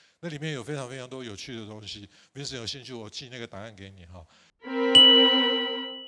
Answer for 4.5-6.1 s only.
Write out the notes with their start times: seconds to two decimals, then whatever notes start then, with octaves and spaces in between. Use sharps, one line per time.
4.64 C4 A#4 B5
4.95 F#7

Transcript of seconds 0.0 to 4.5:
那里面有非常非常多有趣的东西。平时有兴趣，我寄那个答案给你哈。